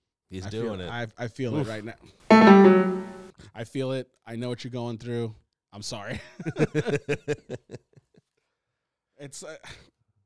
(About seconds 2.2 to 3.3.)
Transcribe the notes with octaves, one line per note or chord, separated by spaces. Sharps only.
A3
A3
G3
F#3